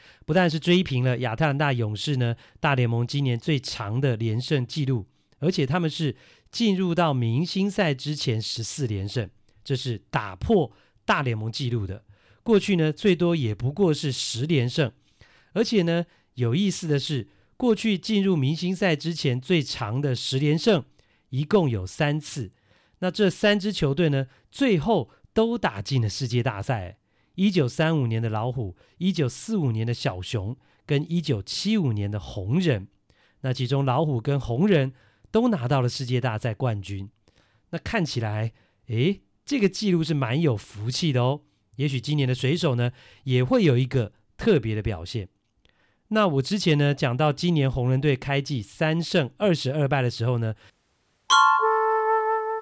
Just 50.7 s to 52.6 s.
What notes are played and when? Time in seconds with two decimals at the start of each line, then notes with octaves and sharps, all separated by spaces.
51.30 A5 C6 C#6 F6
51.60 A4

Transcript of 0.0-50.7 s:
不但是追平了亚特兰大勇士呢大联盟今年最长的连胜纪录，而且他们是进入到明星赛之前十四连胜，这是打破大联盟纪录的。过去呢，最多也不过是十连胜，而且呢，有意思的是，过去进入明星赛之前最长的十连胜，一共有三次。那这三支球队呢，最后都打进了世界大赛。一九三五年的老虎，一九四五年的小熊，跟一九七五年的红人。那其中老虎跟红人都拿到了世界大赛冠军。那看起来，诶，这个记录是蛮有福气的哦。也许今年的水手呢，也会有一个特别的表现。那我之前呢讲到今年红人队开季三胜二十二败的时候呢，